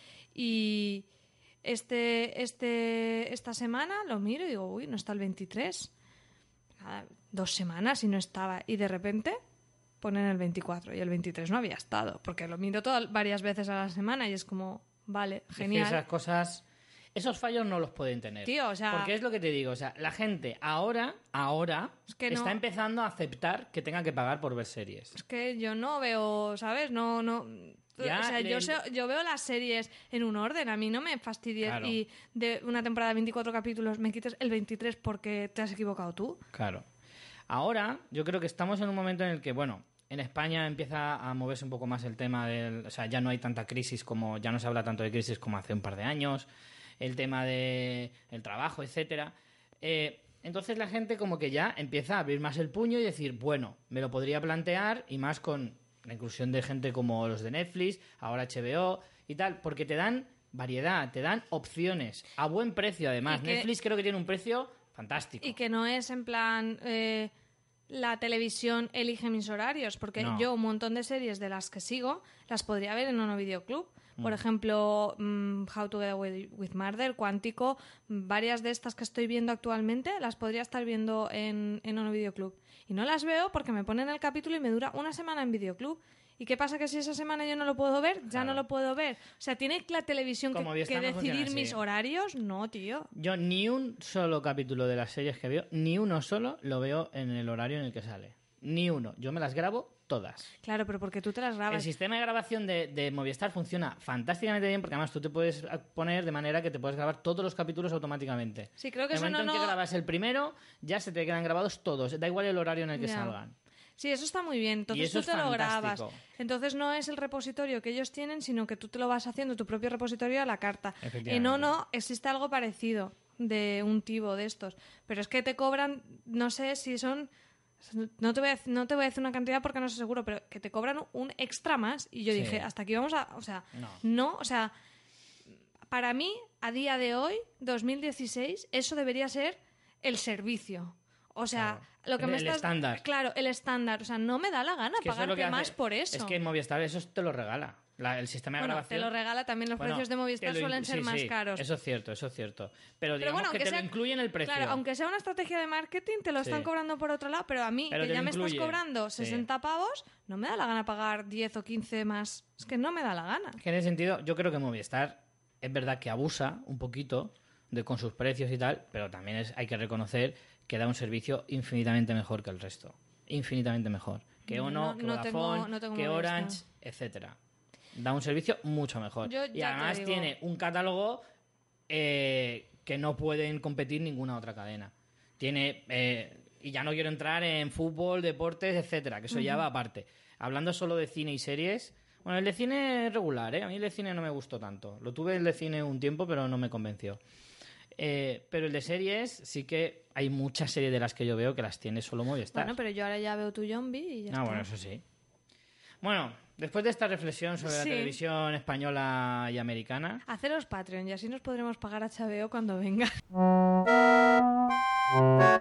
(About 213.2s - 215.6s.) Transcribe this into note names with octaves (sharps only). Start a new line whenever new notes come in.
F#3
B3 A#4 E5
G5 C6
C3
A3 F#4 C#5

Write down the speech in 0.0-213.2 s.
Y este, este, esta semana lo miro y digo, uy, no está el 23 nada, dos semanas y no estaba. Y de repente ponen el 24 y el 23 no había estado. Porque lo miro todas, varias veces a la semana y es como, vale, Es que genial. esas cosas. Esos fallos no los pueden tener. Tío, o sea- Porque es lo que te digo, o sea, la gente ahora, ahora, que no- está empezando a aceptar que tenga que pagar por ver series. Es que yo no veo, ¿sabes? No, no. Ya, o sea, yo, sé- yo veo las series en un orden. A mí no me fastidies Claro. y de una temporada de 24 capítulos me quites el 23 porque te has equivocado tú. Claro. Ahora, yo creo que estamos en un momento en el que, bueno, en España empieza a moverse un poco más el tema del. O sea, ya no hay tanta crisis como. Ya no se habla tanto de crisis como hace un par de años. El tema de el trabajo, etcétera. Eh, entonces la gente como que ya empieza a abrir más el puño y decir, bueno, me lo podría plantear y más con la inclusión de gente como los de Netflix, ahora HBO y tal, porque te dan variedad, te dan opciones a buen precio además. Que- Netflix creo que tiene un precio fantástico. Y que no es en plan. eh, la televisión elige mis horarios, porque No. yo un montón de series de las que sigo las podría ver en Ono Videoclub. Por Mm. ejemplo, mm, How to Get Away with Murder, Cuántico, varias de estas que estoy viendo actualmente las podría estar viendo en, en Ono Videoclub. Y no las veo porque me ponen el capítulo y me dura una semana en Videoclub. ¿Y qué pasa? Que si esa semana yo no lo puedo ver, ya no lo puedo ver. O sea, ¿tiene la televisión que, Como que no decidir mis horarios? No, tío. Yo ni un solo capítulo de las series que veo, ni uno solo lo veo en el horario en el que sale. Ni uno. Yo me las grabo todas. Claro, pero porque tú te las El grabas. sistema de grabación de, de Movistar funciona fantásticamente bien porque además tú te puedes poner de manera que te puedes grabar todos los capítulos automáticamente. Sí, creo que En eso el momento no- en que no- grabas el primero, ya se te quedan grabados todos. Da igual el horario en el que salgan. Sí, eso está muy bien. Entonces tú te lo grabas. Entonces no es el repositorio que ellos tienen, sino que tú te lo vas haciendo tu propio repositorio a la carta. Efectivamente. En Ono existe algo parecido de un tibo de estos, pero es que te cobran, no sé si son no te voy a, no te voy a decir una cantidad porque no estoy seguro, pero que te cobran un extra más y yo Sí. dije, hasta aquí vamos a, o sea, No. no, o sea, para mí a día de hoy, 2016, eso debería ser el servicio. O sea, lo que El- me el estás estándar. Claro, el estándar. O sea, no me da la gana Que es que hace- más por eso. Es que Movistar eso te lo regala. La- el sistema de bueno, grabación. te lo regala también los Bueno, precios de Movistar lo suelen ser sí, más caros. Eso es cierto, eso es cierto. Pero Pero digamos bueno, que aunque te sea, lo incluye en el precio. Claro, aunque sea una estrategia de marketing, te lo Sí. están cobrando por otro lado, pero a mí, Pero que ya me incluye. estás cobrando Sí. 60 pavos, no me da la gana pagar 10 o 15 más. Es que no me da la gana. Que en ese sentido, yo creo que Movistar es verdad que abusa un poquito de con sus precios y tal, pero también es, hay que reconocer que da un servicio infinitamente mejor que el resto. Infinitamente mejor. Que No, Ono, que no Vodafone, tengo- no tengo que. Orange, etcétera. Da un servicio mucho mejor. Yo y además tiene un catálogo eh, que no pueden competir ninguna otra cadena. Tiene. eh, y ya no quiero entrar en fútbol, deportes, etcétera, que eso ya va aparte. Hablando solo de cine y series. Bueno, el de cine es regular, ¿eh? A mí el de cine no me gustó tanto. Lo tuve el de cine un tiempo, pero no me convenció. Eh, pero el de series, sí que hay muchas series de las que yo veo que las tiene solo Movistar. Bueno, pero yo ahora ya veo tu zombie y ya Ah, está. bueno, eso sí. Bueno, después de esta reflexión sobre Sí. la televisión española y americana, Haceros Patreon y así nos podremos pagar HBO cuando venga,